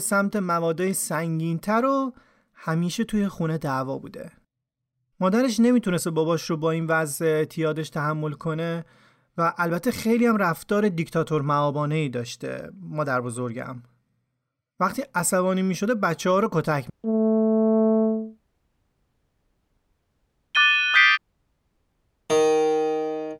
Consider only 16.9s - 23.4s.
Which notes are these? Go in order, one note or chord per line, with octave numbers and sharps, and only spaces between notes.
A3
D6 F#6 A6 D#7 G7
D#6 F#6 G6 B6 C7 D7
D#3